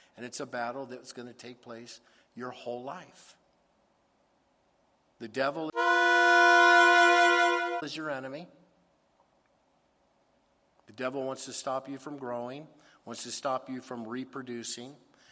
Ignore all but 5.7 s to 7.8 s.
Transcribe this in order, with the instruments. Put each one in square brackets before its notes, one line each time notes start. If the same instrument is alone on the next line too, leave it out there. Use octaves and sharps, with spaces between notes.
[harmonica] F4 B4